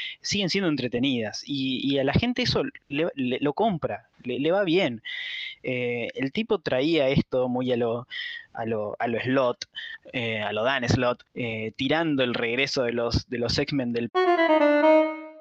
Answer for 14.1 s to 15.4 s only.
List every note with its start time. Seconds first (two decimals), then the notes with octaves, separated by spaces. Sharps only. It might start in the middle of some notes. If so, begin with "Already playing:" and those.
14.15 F#4
14.26 F4
14.37 E4
14.48 D#4
14.60 D4
14.82 D#4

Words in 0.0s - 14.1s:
siguen siendo entretenidas. Y, a la gente eso lo compra, le, va bien. Eh, el tipo traía esto muy a lo, a lo, a lo slot, eh, a lo Dan Slot, eh, tirando el regreso de los, de los X-Men del